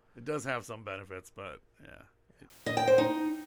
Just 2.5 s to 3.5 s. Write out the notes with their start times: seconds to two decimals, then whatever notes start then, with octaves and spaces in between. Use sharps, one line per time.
2.66 D#5
2.77 G5
2.87 C5
2.98 D#4